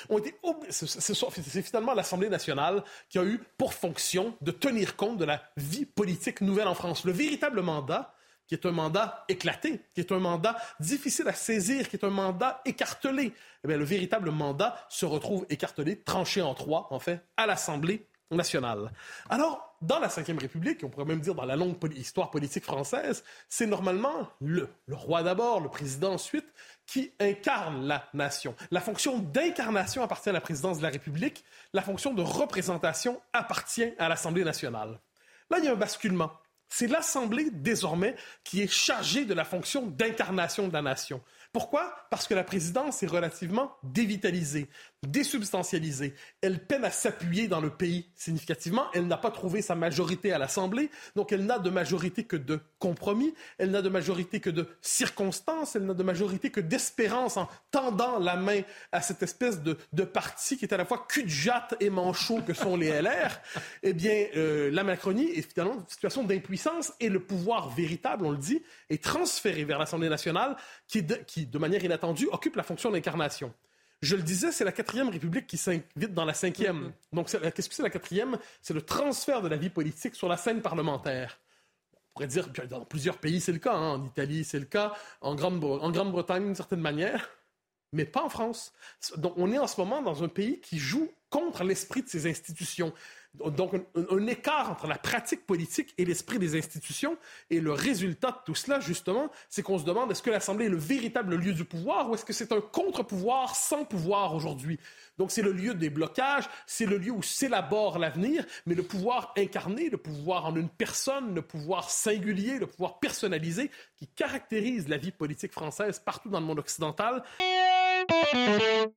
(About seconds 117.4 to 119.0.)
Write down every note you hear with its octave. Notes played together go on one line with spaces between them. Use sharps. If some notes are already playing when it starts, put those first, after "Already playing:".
Already playing: F#4
E4
D4
B3
G#3
A3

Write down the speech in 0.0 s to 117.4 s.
Ont été C'est finalement l'Assemblée nationale qui a eu pour fonction de tenir compte de la vie politique nouvelle en France. Le véritable mandat, qui est un mandat éclaté, qui est un mandat difficile à saisir, qui est un mandat écartelé. Eh bien, le véritable mandat se retrouve écartelé, tranché en trois, en fait, à l'Assemblée Alors, dans la Ve République, on pourrait même dire dans la longue histoire politique française, c'est normalement le, le roi d'abord, le président ensuite, qui incarne la nation. La fonction d'incarnation appartient à la présidence de la République, la fonction de représentation appartient à l'Assemblée nationale. Là, il y a un basculement. C'est l'Assemblée, désormais, qui est chargée de la fonction d'incarnation de la nation. Pourquoi? Parce que la présidence est relativement dévitalisée, désubstantialisée. Elle peine à s'appuyer dans le pays significativement. Elle n'a pas trouvé sa majorité à l'Assemblée, donc elle n'a de majorité que de compromis. Elle n'a de majorité que de circonstances. Elle n'a de majorité que d'espérance en tendant la main à cette espèce de, de parti qui est à la fois cul de jatte et manchot que sont les LR. eh bien, euh, la Macronie est finalement une situation d'impuissance et le pouvoir véritable, on le dit, est transféré vers l'Assemblée nationale qui, qui de manière inattendue, occupe la fonction d'incarnation. Je le disais, c'est la quatrième République qui s'invite dans la cinquième. Mm-hmm. Donc, qu'est-ce que c'est la quatrième? C'est le transfert de la vie politique sur la scène parlementaire. On pourrait dire, dans plusieurs pays, c'est le cas. Hein. En Italie, c'est le cas. En Grande-Bretagne, d'une certaine manière. Mais pas en France. Donc, on est en ce moment dans un pays qui joue contre l'esprit de ses institutions. Donc, un, écart entre la pratique politique et l'esprit des institutions. Et le résultat de tout cela, justement, c'est qu'on se demande est-ce que l'Assemblée est le véritable lieu du pouvoir ou est-ce que c'est un contre-pouvoir sans pouvoir aujourd'hui? Donc, c'est le lieu des blocages, c'est le lieu où s'élabore l'avenir, mais le pouvoir incarné, le pouvoir en une personne, le pouvoir singulier, le pouvoir personnalisé qui caractérise la vie politique française partout dans le monde occidental,